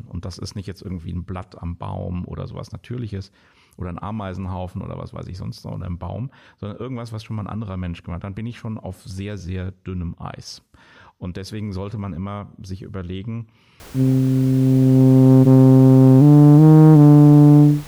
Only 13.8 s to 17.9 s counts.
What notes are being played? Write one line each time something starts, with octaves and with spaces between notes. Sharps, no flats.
C3
C3
D3
D#3
D3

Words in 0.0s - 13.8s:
Und das ist nicht jetzt irgendwie ein Blatt am Baum oder sowas Natürliches oder ein Ameisenhaufen oder was weiß ich sonst noch oder ein Baum, sondern irgendwas, was schon mal ein anderer Mensch gemacht hat. Dann bin ich schon auf sehr, sehr dünnem Eis. Und deswegen sollte man immer sich überlegen,